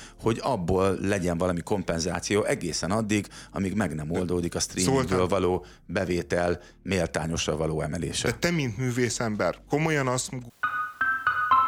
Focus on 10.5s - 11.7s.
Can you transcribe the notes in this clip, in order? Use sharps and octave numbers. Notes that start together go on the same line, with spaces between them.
D#6 F#6
E6 G6
D#6 F#6
C6 E6